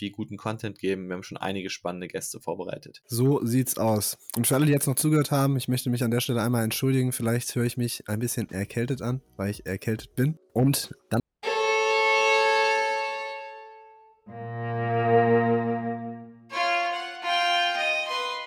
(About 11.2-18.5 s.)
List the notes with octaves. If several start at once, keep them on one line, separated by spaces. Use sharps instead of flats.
A4 C#5
A#2 A#3
F4 C#5
F#5
F4 G5
D#5
B4 C6